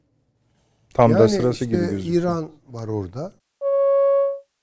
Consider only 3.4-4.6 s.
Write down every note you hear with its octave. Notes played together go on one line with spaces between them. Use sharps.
C#5